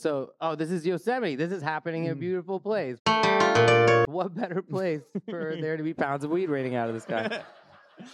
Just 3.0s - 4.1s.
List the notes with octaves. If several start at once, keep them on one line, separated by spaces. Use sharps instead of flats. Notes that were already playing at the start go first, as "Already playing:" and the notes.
A3
G3
F4
A#2
D5
C#5